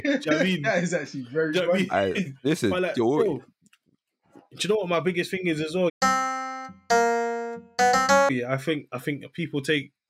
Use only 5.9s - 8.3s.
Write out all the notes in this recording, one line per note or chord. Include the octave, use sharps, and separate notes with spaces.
C4
A#3
B3
C4
C#4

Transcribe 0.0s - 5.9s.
Do you know what I mean? that is actually very Do you I funny. mean? I, listen, like, you're- bro, do you know what my biggest thing is as well?